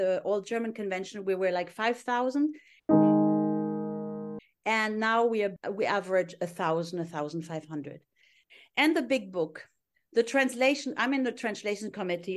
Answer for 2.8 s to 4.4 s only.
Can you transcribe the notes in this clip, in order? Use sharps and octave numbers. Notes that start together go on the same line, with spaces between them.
D#3 G#3 D#4